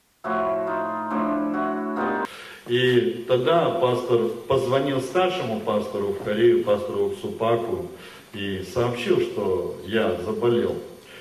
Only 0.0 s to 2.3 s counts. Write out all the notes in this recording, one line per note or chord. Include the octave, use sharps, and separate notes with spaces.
A2 F3 A3 E4 F#4
D#4 F4
A2 F3 A3 D4 E4
E4 F#4
A#2 G3 B3 D#4 F4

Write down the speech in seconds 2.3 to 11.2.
И тогда пастор позвонил старшему пастору в Корею, пастору Супаку, и сообщил, что я заболел.